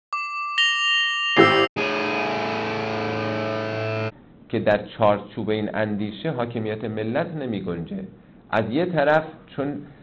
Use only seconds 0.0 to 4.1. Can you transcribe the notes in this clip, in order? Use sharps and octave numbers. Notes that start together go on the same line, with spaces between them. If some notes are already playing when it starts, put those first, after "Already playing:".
D6
A#6 F7 G7
G#1 A2 G4 E6 C7
A2 G#4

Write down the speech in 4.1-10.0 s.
که در چارچوب این اندیشه حاکمیت ملت نمی گنجه. از یه طرف چون